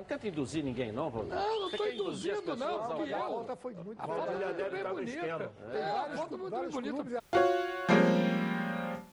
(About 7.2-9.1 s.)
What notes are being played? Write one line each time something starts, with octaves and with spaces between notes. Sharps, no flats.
F4 F#4 C#5
F3 G3 G#3 A#3 C4 C#4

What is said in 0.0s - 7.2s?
Não tenta induzir ninguém, não, Valdez. Não, não as induzindo, não, a volta foi muito A muito deve bem tá no bonita. esquema. É, a Vários, falta muito bonita.